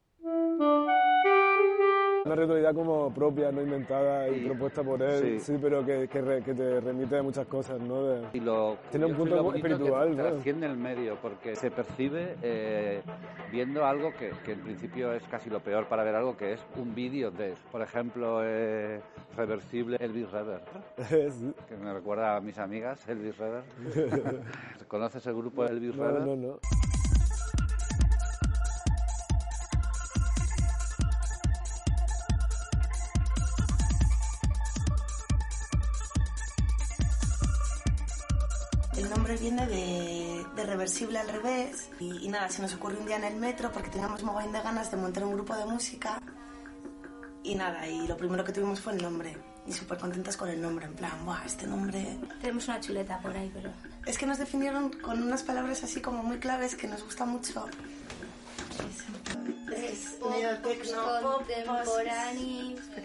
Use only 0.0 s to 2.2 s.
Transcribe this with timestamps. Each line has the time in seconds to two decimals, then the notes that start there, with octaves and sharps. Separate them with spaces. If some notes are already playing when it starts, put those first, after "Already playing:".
0.21 E4
0.59 D4
0.88 F#5
1.25 G4
1.57 G#4
1.78 G4